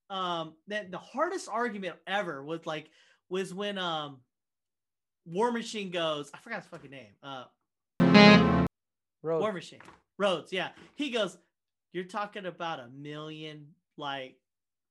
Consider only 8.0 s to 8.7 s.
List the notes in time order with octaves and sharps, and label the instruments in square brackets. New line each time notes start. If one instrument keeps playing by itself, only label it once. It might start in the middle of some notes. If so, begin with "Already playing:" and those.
Already playing: [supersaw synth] E2 C#3 F3 A3 C4
[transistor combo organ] G#3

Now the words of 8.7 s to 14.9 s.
Rhodes. War Machine Rhodes yeah he goes you're talking about a million like